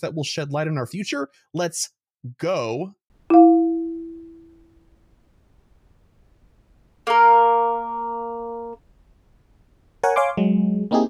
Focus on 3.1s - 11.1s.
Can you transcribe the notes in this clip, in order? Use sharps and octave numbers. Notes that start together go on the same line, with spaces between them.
E4 F5
A#3 A#4
A#4 C#5 F#5 G#5
C#5 F5 G#5 C6 D6
F#3 G#3
A#3 C4 D#4 E4 G4 G#4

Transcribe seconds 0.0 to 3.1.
that will shed light on our future? Let's go